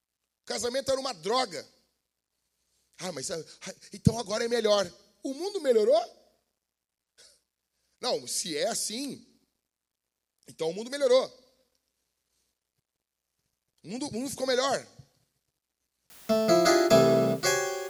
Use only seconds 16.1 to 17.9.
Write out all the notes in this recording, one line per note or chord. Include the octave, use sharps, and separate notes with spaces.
A3
F3 E4
D4 E4 F4 G4 G#4 D#5
C2 E3 G3 A3 G#5 D6
F#4 G4 C5 C#5 G5 G#5